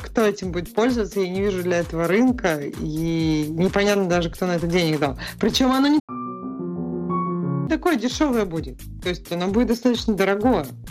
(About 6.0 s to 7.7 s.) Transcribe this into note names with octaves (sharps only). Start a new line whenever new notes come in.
B2 D6
F#3
C2
F3
E2
F3
F3 C#6
F3
C#3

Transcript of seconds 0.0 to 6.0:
кто этим будет пользоваться, я не вижу для этого рынка, и непонятно даже, кто на это денег дал. Причем оно не